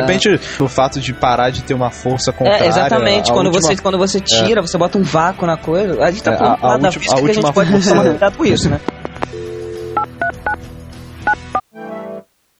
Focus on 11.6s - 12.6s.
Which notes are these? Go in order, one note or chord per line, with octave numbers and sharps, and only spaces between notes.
G2 E3 A3 G5
E5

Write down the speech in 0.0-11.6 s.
repente, o fato de parar de ter uma força contrária. É, exatamente. Quando, última- você, quando você tira, você bota um vácuo na coisa. A gente tá É, falando a- a última- física a que a gente pode tomar cuidado com isso, né?